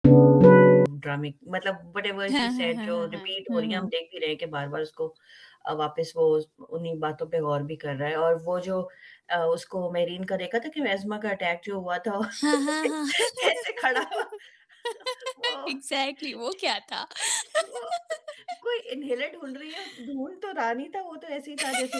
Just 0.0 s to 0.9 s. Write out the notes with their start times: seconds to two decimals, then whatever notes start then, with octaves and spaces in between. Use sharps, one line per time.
0.04 C#3 B3 D4
0.41 F#3 B4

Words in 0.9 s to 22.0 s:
ڈرامے مطلب وٹ ایور جو ریپیٹ ہو رہی ہے ہم دیکھ بھی رہے ہیں کہ بار بار اس کو واپس وہ انہیں باتوں پہ غور بھی کر رہا ہے اور وہ جو اس کو میرین کا دیکھا تھا کہ ویزما کا اٹیک جو ہوا تھا ایسے کھڑا ایگزیکٹلی وہ کیا تھا؟ کوئی انہیلر ڈھونڈ رہی ہے ڈھونڈ تو رانی تھا وہ تو ایسے ہی تھا جیسے